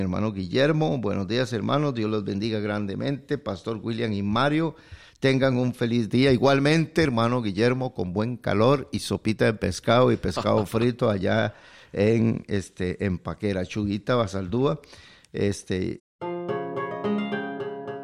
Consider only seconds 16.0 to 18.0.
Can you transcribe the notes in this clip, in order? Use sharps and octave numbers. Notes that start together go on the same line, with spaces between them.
F3 F5
C#3 C#5
C#3 C#5
D#5
G#3 D#5
F5
C#3 G5
C#3
C#3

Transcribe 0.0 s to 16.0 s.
hermano Guillermo. Buenos días, hermanos. Dios los bendiga grandemente. Pastor William y Mario, tengan un feliz día. Igualmente, hermano Guillermo, con buen calor y sopita de pescado y pescado frito allá en este en Paquera, Chuguita Basaldúa, este